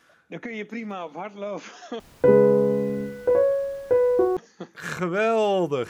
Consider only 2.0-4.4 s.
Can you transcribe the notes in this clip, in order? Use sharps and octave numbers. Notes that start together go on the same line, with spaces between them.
C#3 G#3 B4
B4
C#5
B4
F#4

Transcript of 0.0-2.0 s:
Dan kun je prima op hard lopen.